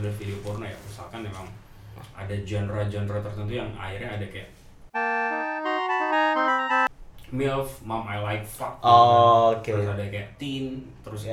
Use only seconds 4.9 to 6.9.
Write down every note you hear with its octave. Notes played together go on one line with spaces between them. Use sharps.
A#3 G5 A5
D#4
F#4 A#5 C6
A5 B5
D#4
G#5 A#5
C4 C6
B5
A#5
C4 A5 B5